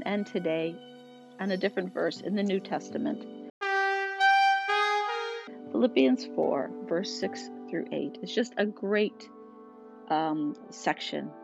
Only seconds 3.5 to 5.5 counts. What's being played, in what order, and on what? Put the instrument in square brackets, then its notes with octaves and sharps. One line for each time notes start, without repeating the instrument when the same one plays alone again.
[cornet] G4
G5
G#4
A#4